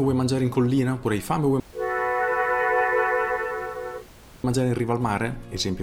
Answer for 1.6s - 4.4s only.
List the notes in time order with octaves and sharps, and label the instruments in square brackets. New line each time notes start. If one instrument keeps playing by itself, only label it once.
[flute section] F#4 A4 B4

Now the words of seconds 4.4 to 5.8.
mangiare in riva al mare? Esempi